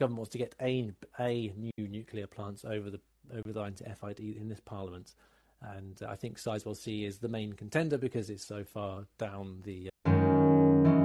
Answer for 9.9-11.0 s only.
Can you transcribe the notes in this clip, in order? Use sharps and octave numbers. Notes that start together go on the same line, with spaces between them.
F#2 D#3 G#3 C#4
E3 G#3 C#4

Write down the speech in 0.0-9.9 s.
government wants to get a a new nuclear plants over the over the line to FID in this Parliament, and I think Sizewell C is the main contender because it's so far down the